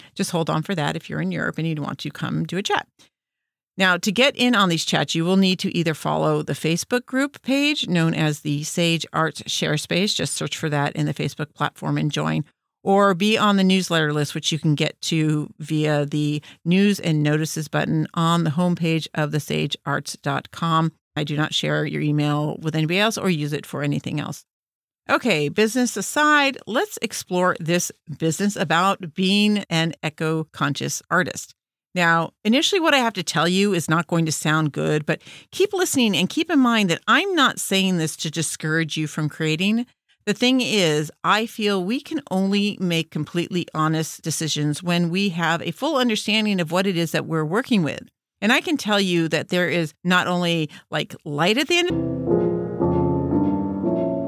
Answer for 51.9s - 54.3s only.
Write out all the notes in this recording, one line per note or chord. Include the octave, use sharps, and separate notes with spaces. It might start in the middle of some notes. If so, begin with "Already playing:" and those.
Already playing: E2 C3 E3
A#2 F3 G#3
F2 C#3 F3
G2 D#3 G3 A#3
A#2 F3 A#3 C#4 E4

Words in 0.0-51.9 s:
just hold on for that if you're in Europe and you'd want to come do a chat. Now, to get in on these chats, you will need to either follow the Facebook group page known as the Sage Arts Share Space. Just search for that in the Facebook platform and join, or be on the newsletter list, which you can get to via the news and notices button on the homepage of thesagearts.com. I do not share your email with anybody else or use it for anything else. Okay, business aside, let's explore this business about being an eco conscious artist. Now, initially, what I have to tell you is not going to sound good, but keep listening and keep in mind that I'm not saying this to discourage you from creating. The thing is, I feel we can only make completely honest decisions when we have a full understanding of what it is that we're working with. And I can tell you that there is not only like light at the end